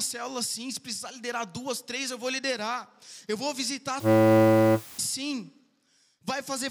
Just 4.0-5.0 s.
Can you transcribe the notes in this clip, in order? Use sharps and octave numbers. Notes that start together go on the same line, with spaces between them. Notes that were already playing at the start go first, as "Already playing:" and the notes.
A2